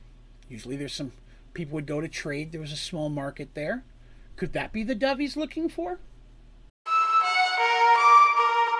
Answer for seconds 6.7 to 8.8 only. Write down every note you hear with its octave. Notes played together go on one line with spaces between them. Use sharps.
E6
F#5
A#4
D6
A#4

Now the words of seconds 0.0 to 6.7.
Usually there's some people would go to trade. There was a small market there. Could that be the dove he's looking for?